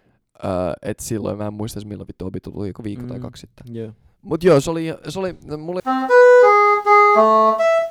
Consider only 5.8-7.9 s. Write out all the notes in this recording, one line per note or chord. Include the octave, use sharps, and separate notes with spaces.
C4
B4
G#4
G#4
A3
E5